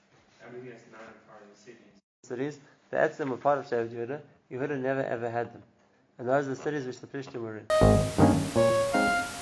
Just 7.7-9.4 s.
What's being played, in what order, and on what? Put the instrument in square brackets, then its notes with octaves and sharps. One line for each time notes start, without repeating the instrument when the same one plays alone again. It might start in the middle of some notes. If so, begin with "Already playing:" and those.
Already playing: [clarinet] D#5
[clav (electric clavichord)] G#1
G2 D#3 A#3 C#4
[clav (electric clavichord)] A#2 [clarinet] C#5
[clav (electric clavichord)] G#3 C4 D#4 [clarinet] F5